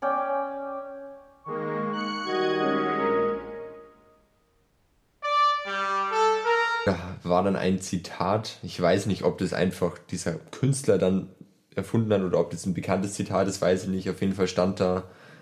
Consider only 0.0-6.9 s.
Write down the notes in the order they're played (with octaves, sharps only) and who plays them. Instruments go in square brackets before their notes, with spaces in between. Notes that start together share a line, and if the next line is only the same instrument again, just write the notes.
[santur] C#4 D5 G5
[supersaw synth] D#3 G#3 A#3 [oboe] C#6
[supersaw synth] F#6 C#7
[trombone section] D#3 G3 F#4 [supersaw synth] D#5 G#6
[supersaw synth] G#3 C#4 [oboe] D#5
[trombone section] A#1 A#4
[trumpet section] D5
G3
A4
A#4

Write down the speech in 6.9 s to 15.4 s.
da war dann ein Zitat, ich weiß nicht, ob das einfach dieser Künstler dann erfunden hat oder ob das ein bekanntes Zitat ist, weiß ich nicht. Auf jeden Fall stand da,